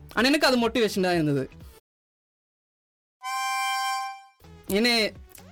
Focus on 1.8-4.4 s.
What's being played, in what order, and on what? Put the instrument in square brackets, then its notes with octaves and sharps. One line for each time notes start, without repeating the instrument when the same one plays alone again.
[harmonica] G5 C6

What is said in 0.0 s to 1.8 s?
ஆனால் எனக்கு அது மோட்டிவேஷன் தான் இருந்தது.